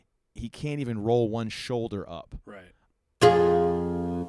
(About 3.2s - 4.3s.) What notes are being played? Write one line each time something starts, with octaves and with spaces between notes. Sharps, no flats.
F2 F4 G#4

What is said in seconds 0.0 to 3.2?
he can't even roll one shoulder up. Right.